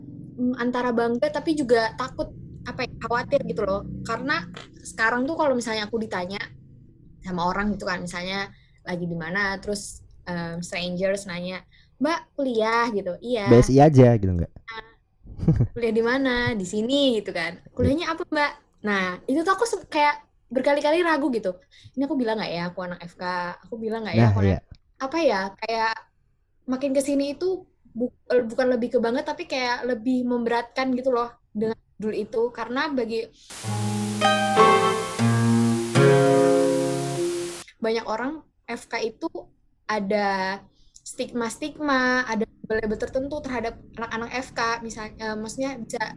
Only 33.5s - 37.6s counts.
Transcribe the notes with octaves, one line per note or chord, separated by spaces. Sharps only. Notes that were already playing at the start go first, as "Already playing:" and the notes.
A2 G#3
D#5 G5
F3 A3 G4 A4 C5 C#6
A#2
C#3 F3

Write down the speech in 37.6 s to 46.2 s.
banyak orang FK itu ada stigma-stigma, ada label tertentu terhadap anak-anak FK, misalnya, uh, maksudnya bisa